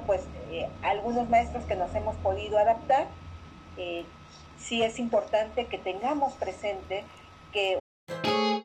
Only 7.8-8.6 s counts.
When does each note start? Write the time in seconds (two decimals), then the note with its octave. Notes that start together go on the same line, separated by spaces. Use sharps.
8.08 E3 C5 E5
8.25 A3 G#4 C#5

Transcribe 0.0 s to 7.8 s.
pues eh, algunos maestros que nos hemos podido adaptar, eh, sí es importante que tengamos presente que